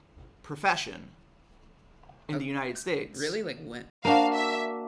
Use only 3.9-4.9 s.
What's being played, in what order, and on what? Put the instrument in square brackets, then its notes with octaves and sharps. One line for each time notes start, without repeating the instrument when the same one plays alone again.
[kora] A#3 D4 F#4 [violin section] F5
[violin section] E5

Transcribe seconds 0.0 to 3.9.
profession in the United States. Really? Like when?